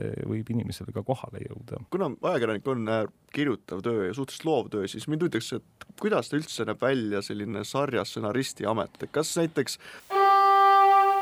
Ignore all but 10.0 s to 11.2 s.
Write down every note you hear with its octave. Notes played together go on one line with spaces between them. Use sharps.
G4